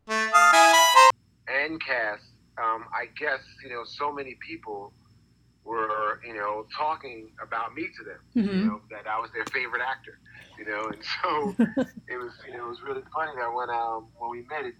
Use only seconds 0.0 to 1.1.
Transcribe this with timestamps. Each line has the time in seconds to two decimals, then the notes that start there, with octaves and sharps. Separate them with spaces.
0.09 A3
0.33 F5 A5 D#6
0.53 E4 E5 G#5
0.73 B5
0.96 C5 A#5 C6